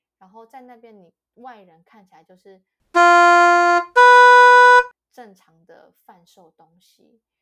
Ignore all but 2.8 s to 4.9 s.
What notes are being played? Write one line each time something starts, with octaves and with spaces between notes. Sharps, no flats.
F4
B4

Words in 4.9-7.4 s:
正常的贩售东西。